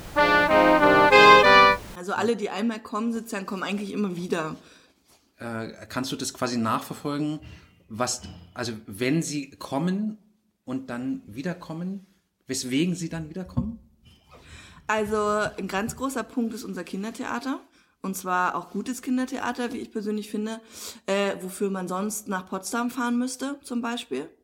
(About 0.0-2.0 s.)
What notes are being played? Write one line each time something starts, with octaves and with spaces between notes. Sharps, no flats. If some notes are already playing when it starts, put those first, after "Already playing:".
G#2 F3 G#3 D4
G#2 F3 G#3 C4 D#4
C3 D#3 G3 C4 D4
C3 D#3 G3 G#4 C5
C3 G3 B3 B4 D5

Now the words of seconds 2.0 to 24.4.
Also alle, die einmal kommen, sozusagen, kommen eigentlich immer wieder. Äh, kannst du das quasi nachverfolgen, was, also wenn sie kommen und dann wiederkommen, weswegen sie dann wiederkommen? Also ein ganz großer Punkt ist unser Kindertheater. Und zwar auch gutes Kindertheater, wie ich persönlich finde, äh, wofür man sonst nach Potsdam fahren müsste, zum Beispiel.